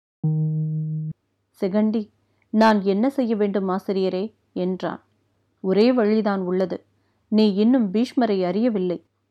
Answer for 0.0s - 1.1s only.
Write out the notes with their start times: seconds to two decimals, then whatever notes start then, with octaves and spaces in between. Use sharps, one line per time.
0.24 D#3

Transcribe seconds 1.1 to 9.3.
சிகண்டி நான் என்ன செய்ய வேண்டும் ஆசிரியரே? என்றான். ஒரே வழிதான் உள்ளது. நீ இன்னும் பீஷ்மரை அறியவில்லை.